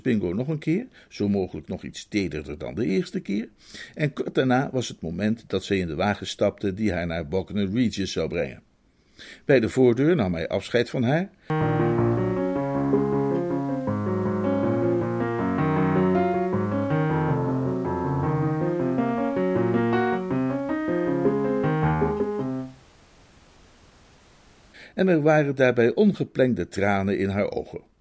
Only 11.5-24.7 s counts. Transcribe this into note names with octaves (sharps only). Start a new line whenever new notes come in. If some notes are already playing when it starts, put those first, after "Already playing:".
Already playing: D#3
A#1
A#2
A#1
F#3
C#4
C#3
C#2
G#3
C#3
F3
C#3
C4
G#2
F#3
G#2
C#4
A#2
F3
A#2
A#3
F#2
D#3
F#2
F#3
F4
F#3
G#2
C#4
D#3
F2
F1
C3
F#3
F2
F#1
D#3
D#4
F3
C3
A#3
C#4
F#3
A#2
A#3
F#4
F#3
C3
C#4
D#4
F3
C#3
G#3
C4
D#3
D#2
G#3
G#3
C3